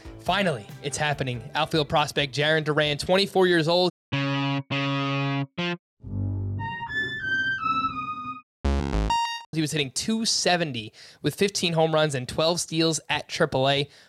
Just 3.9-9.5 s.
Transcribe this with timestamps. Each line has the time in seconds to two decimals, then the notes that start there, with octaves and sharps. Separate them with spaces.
4.13 C#3
4.72 C#3
5.58 F3
6.02 G1
6.60 A#5
6.90 A6
7.23 G6
7.61 E6
7.91 D#6
8.65 C#2
8.93 G#1
9.10 A#5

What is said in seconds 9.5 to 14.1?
He was hitting 270 with 15 home runs and 12 steals at AAA.